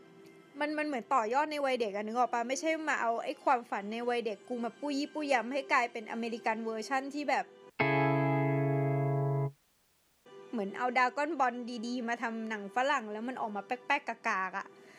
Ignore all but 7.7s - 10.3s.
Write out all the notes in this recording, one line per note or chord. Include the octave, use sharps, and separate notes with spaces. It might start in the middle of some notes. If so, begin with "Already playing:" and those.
C#3 E4 G#4 A4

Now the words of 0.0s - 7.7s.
มันมันเหมือนต่อยอดในวัยเด็กอะนึกออกปะไม่ใช่มาเอาไอ้ความฝันในวัยเด็กกูมาปุยปุยยำให้กลายเป็นอเมริกันเวอร์ชั่นที่แบบ